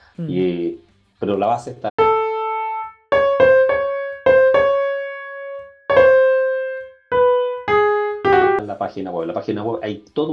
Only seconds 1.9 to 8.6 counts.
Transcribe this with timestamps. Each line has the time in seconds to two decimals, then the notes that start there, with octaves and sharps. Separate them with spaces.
1.98 A4
3.12 C#5
3.40 C5
3.69 C#5
4.26 C5
4.54 C#5
5.90 C#5
5.97 C5
7.12 B4
7.68 G#4
8.25 G4
8.33 F#4
8.41 G4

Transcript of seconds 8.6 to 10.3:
en la página web. En la página web hay todo